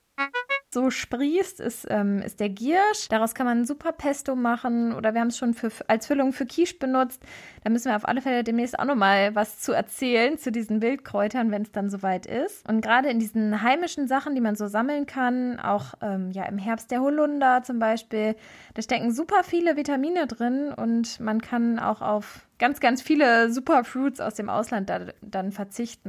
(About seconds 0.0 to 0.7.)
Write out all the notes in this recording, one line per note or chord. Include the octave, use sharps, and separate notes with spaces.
C#4
B4
C#5